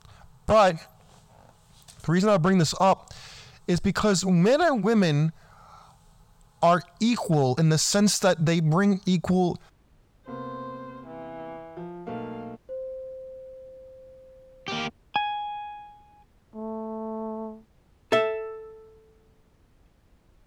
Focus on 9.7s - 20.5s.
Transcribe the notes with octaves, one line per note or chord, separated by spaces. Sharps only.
C3 A#3 B3 C5
E3
F3
B1 A3 A#3 F5
C5
A#3 G4
G#5
A3
A4 E5